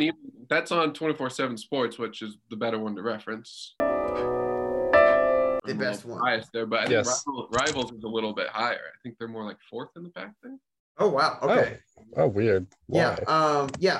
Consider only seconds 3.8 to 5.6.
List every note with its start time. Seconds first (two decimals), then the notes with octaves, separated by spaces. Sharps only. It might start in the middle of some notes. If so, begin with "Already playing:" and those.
Already playing: C#3 D#4 D5 E5
3.89 F#3
4.04 B3
4.19 B2
4.34 F#3
4.48 G#4
4.64 C4
4.78 E4
4.93 G#3 D5 E5
5.08 C3
5.23 F3
5.38 E4